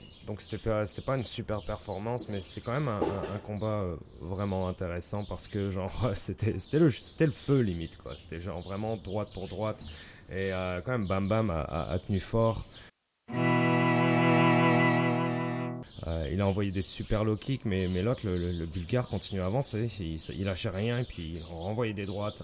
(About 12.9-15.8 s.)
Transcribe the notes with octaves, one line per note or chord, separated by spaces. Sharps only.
B2 E3